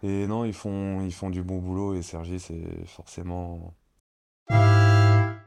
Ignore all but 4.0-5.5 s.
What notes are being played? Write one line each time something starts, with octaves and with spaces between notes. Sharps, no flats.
G#2 E4 G4 F5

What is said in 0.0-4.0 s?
Et non, ils font, ils font du bon boulot. Et Sergi, c'est forcément